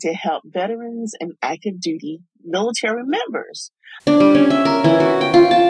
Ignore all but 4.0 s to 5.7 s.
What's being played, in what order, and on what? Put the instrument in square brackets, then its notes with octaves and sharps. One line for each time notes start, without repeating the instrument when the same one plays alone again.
[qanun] D4
G3
C#4
E5
A#4
E3
F#4
G5
F4
A5